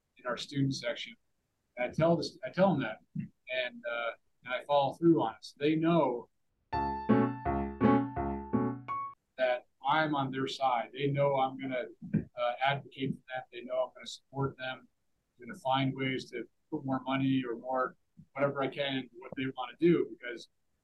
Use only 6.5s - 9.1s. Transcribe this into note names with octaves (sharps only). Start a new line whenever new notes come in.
C#2 A5
B2 A3 C#4
C#2
B2 A3 C#4
C#2
B2 A3 C#4
C#6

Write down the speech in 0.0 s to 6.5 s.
in our student section. And I tell this, I tell them that, and uh, and I follow through on it. So they know